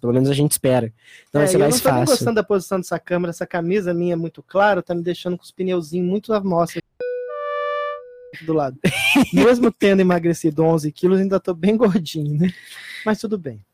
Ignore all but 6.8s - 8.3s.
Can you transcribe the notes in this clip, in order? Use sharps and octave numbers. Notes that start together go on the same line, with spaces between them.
B4
D5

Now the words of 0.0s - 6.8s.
pelo menos a gente espera. Então É, vai ser eu mais não tô nem fácil. gostando da posição dessa câmera, essa camisa minha é muito clara, tá me deixando com os pneuzinhos muito à mostra